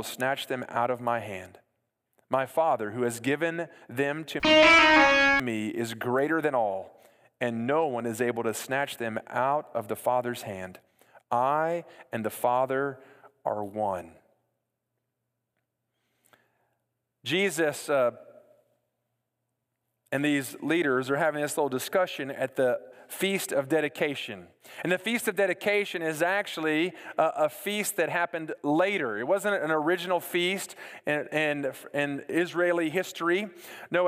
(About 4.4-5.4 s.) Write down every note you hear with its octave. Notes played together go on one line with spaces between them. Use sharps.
D#4
E4
D#4
C#4